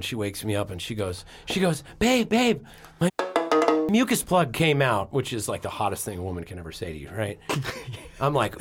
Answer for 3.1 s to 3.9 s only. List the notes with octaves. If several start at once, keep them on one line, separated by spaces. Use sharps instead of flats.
F#3
E3
D#3
E3
D#3